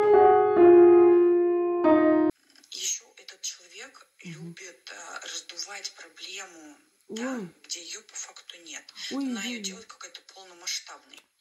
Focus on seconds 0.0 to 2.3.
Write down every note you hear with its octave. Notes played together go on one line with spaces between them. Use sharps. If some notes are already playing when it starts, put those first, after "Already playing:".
Already playing: G#4
F#4
F4
D#4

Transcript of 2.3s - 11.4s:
еще этот человек угу. любит а, раздувать проблему, да, где ее по факту нет. Ой, Она ой. ее делает какой-то полномасштабной.